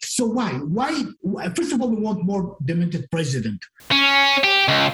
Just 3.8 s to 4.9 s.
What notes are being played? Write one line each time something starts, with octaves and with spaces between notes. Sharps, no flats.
C#4
G4
C#2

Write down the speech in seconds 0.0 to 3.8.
So why? Why? First of all, we want more demented president.